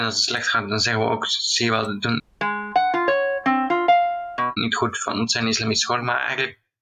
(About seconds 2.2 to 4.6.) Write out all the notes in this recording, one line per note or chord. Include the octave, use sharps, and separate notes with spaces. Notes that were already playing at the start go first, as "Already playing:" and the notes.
G#3
F#5
F4
C#5
C4
F4
F5
B2